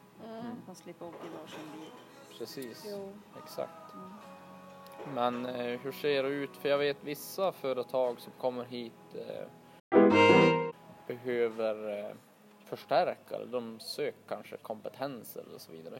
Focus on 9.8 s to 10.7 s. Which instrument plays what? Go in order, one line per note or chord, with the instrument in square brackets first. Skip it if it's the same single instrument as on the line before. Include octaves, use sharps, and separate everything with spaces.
[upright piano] G#3 B3 E4 G4
[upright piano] G#2 [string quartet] A#4 C5
[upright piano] E3 G3 B3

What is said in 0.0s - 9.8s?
Mm. Man slipper åka i varsin bil. Precis, Jo. exakt. Mm. Men eh, hur ser det ut? För jag vet vissa företag som kommer hit eh,